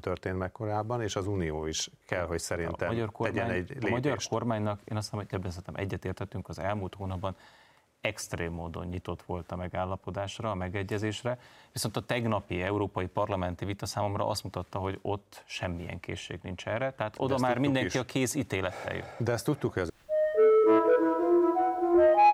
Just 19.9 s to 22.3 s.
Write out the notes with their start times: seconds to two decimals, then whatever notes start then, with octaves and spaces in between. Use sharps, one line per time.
20.09 D#5
20.36 A4
20.65 E4
20.86 B4
20.98 E4
21.17 F4
21.39 E4
21.54 F#5
21.79 F4
21.95 D#5
22.16 G#5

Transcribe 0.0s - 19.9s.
történt meg korábban, és az Unió is kell, hogy szerintem a magyar kormány, tegyen egy lépést. A magyar kormánynak, én azt mondom, hogy ebben szerintem egyetértettünk az elmúlt hónapban, extrém módon nyitott volt a megállapodásra, a megegyezésre, viszont a tegnapi európai parlamenti vita számomra azt mutatta, hogy ott semmilyen készség nincs erre, tehát oda már mindenki is. a kéz ítélettel jön. De ezt tudtuk, hogy az